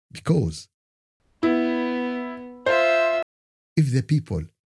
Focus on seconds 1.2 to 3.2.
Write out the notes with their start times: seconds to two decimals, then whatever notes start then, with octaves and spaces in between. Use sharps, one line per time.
1.43 B3 E4
2.66 F4 C5 E5